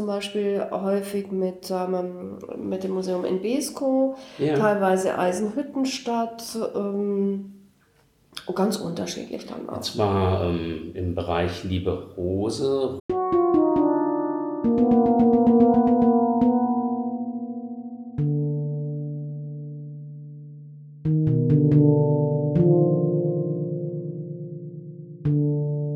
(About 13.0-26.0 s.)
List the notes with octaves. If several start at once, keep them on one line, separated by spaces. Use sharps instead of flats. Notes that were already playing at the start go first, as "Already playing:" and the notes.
F#4
F4
D#4
D4
A#3
B3
A#3
B3
A#3
B3
A#3
B3
A#3
B3
A#3
B3
D3
D#3
B2
D3
D3
F3
D#3
D3